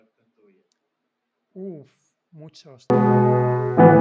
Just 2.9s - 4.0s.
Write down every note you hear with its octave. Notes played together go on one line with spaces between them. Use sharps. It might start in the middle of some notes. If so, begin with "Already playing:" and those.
Already playing: B2 G#3 B3
A2 E3 B3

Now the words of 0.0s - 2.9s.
Uf, muchos.